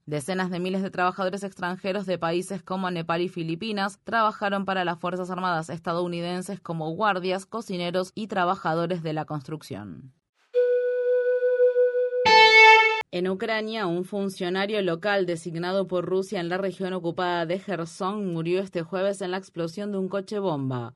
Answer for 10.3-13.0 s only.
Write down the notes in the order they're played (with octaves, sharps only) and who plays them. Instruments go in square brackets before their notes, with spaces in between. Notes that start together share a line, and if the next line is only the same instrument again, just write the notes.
[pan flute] B4
[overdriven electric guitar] A4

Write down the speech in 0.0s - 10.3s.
Decenas de miles de trabajadores extranjeros de países como Nepal y Filipinas trabajaron para las Fuerzas Armadas estadounidenses como guardias, cocineros y trabajadores de la construcción.